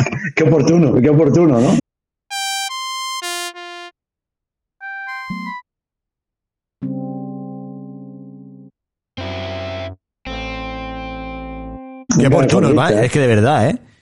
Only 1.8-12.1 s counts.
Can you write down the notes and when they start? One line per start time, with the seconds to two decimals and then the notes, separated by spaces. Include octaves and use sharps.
2.31 G5
2.70 C6
3.22 F4
3.56 F4
4.82 G5
5.08 C6
5.30 F#3 A3 B3
5.46 B5
6.82 C#3 G3 C4 C#4
9.18 F#2 C4 E4
10.27 A1 C4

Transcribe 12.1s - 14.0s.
Qué oportuno, es que de verdad, ¿eh?